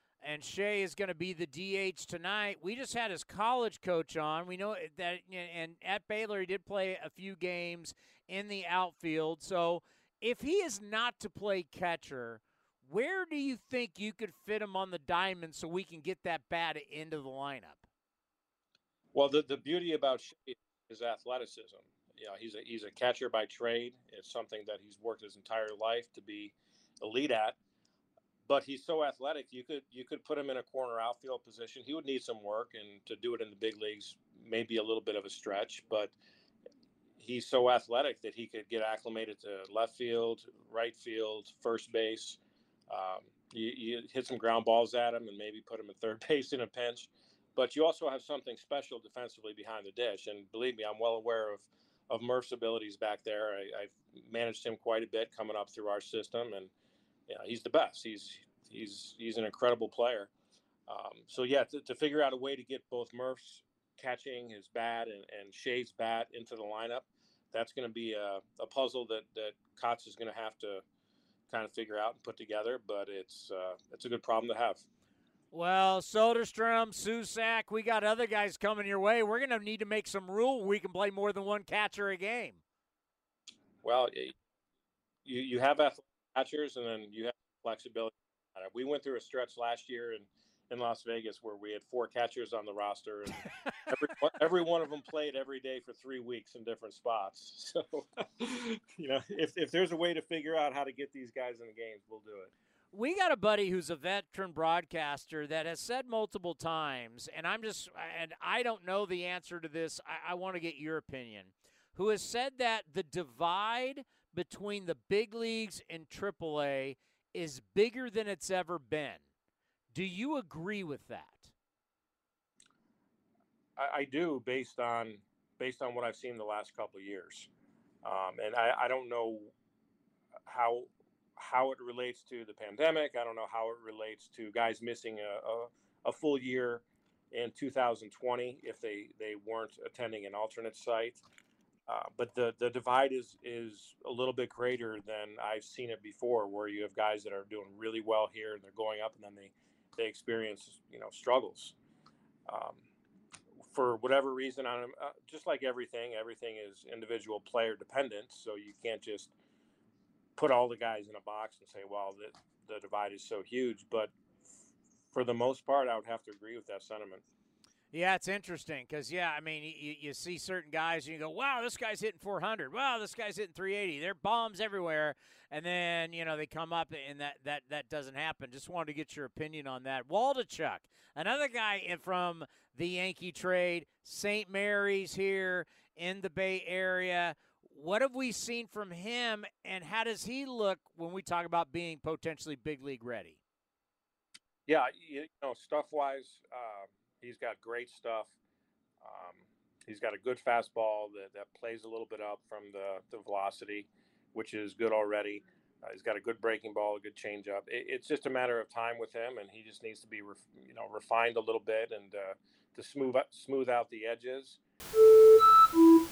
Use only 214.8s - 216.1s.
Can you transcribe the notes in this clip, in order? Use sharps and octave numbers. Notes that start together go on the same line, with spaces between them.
A4
E6
E4